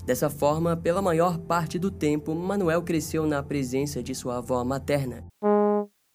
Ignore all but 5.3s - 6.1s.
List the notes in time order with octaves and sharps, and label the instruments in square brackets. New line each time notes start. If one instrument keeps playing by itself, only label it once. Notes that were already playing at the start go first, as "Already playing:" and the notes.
[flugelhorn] G#3